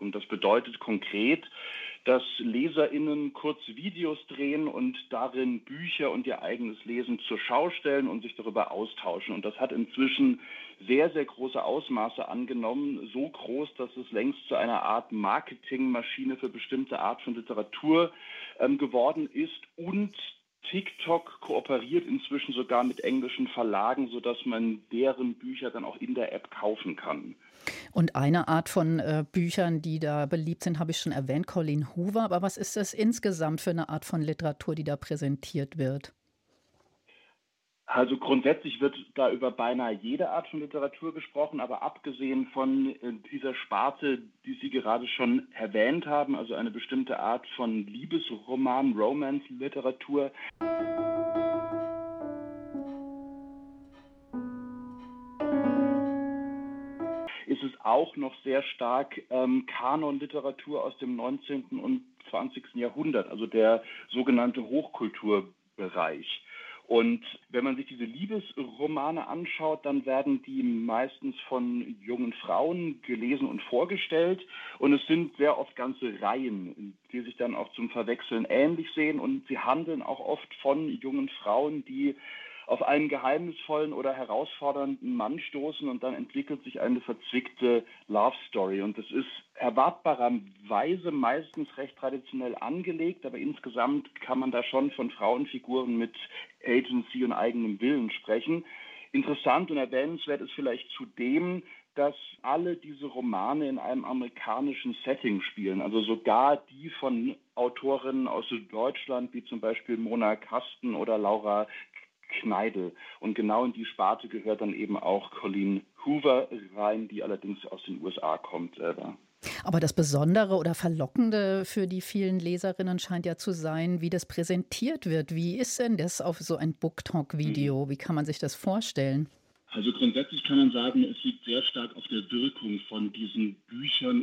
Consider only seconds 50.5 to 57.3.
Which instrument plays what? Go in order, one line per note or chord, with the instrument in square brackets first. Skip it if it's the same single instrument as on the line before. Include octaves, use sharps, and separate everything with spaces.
[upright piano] E4
E4
E4
E4
E4
E4
E4
D4
C#4
B3
D4
C#4
B3
C#4
E4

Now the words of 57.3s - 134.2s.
ist es auch noch sehr stark ähm, Kanon-Literatur aus dem 19. und 20. Jahrhundert, also der sogenannte Hochkulturbereich. Und wenn man sich diese Liebesromane anschaut, dann werden die meistens von jungen Frauen gelesen und vorgestellt. Und es sind sehr oft ganze Reihen, die sich dann auch zum Verwechseln ähnlich sehen. Und sie handeln auch oft von jungen Frauen, die auf einen geheimnisvollen oder herausfordernden Mann stoßen und dann entwickelt sich eine verzwickte Love Story. Und das ist erwartbarerweise meistens recht traditionell angelegt, aber insgesamt kann man da schon von Frauenfiguren mit Agency und eigenem Willen sprechen. Interessant und erwähnenswert ist vielleicht zudem, dass alle diese Romane in einem amerikanischen Setting spielen. Also sogar die von Autorinnen aus Deutschland, wie zum Beispiel Mona Kasten oder Laura Kneidel. Und genau in die Sparte gehört dann eben auch Colleen Hoover rein, die allerdings aus den USA kommt selber. Aber das Besondere oder Verlockende für die vielen Leserinnen scheint ja zu sein, wie das präsentiert wird. Wie ist denn das auf so ein booktalk video Wie kann man sich das vorstellen? Also grundsätzlich kann man sagen, es liegt sehr stark auf der Wirkung von diesen Büchern